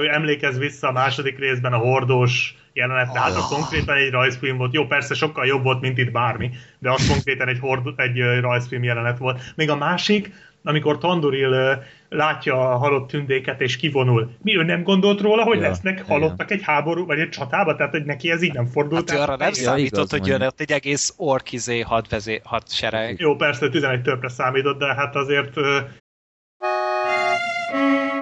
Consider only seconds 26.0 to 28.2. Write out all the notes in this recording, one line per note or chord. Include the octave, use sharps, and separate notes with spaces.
F#4 D#5 G#5
F5
C#4 C#5 E5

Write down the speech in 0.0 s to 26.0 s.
emlékezz vissza a második részben a hordós jelenet, oh. tehát az konkrétan egy rajzfilm volt. Jó, persze sokkal jobb volt, mint itt bármi, de az konkrétan egy, hord, egy rajzfilm jelenet volt. Még a másik, amikor Tanduril látja a halott tündéket és kivonul. Mi ő nem gondolt róla, hogy ja, lesznek halottak ja. egy háború, vagy egy csatába? Tehát, hogy neki ez így nem fordult. Hát arra nem számított, hogy jön ott egy egész orkizé hadvezé, hadsereg. Jó, persze 11 törpre számított, de hát azért